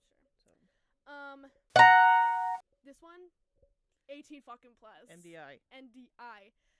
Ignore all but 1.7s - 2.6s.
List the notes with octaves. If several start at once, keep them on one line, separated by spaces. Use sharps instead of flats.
F#5 A#5